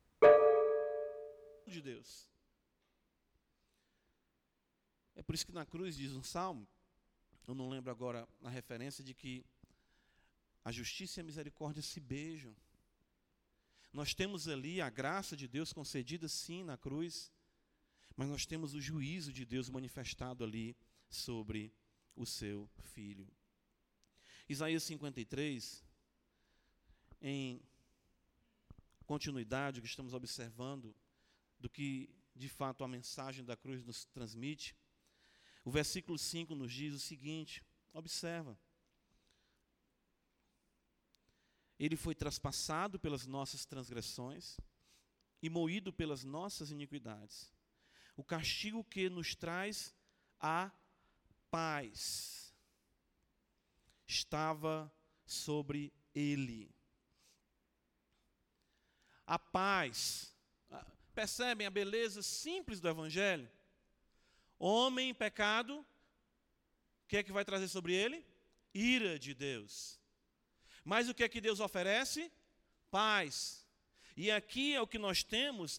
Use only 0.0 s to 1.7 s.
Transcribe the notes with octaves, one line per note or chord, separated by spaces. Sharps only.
G#4 A4 D5 F5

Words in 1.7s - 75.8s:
de Deus. É por isso que na cruz diz um salmo, eu não lembro agora a referência de que a justiça e a misericórdia se beijam. Nós temos ali a graça de Deus concedida sim na cruz, mas nós temos o juízo de Deus manifestado ali sobre o seu filho. Isaías 53, em continuidade, o que estamos observando do que de fato a mensagem da cruz nos transmite, o versículo 5 nos diz o seguinte: observa. Ele foi traspassado pelas nossas transgressões e moído pelas nossas iniquidades. O castigo que nos traz a paz estava sobre Ele. A paz. Percebem a beleza simples do Evangelho? Homem em pecado, o que é que vai trazer sobre ele? Ira de Deus. Mas o que é que Deus oferece? Paz. E aqui é o que nós temos